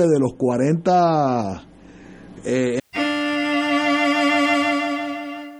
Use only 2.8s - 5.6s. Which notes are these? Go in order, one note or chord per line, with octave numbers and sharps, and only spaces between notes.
D4 F5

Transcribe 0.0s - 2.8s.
de los 40 eh,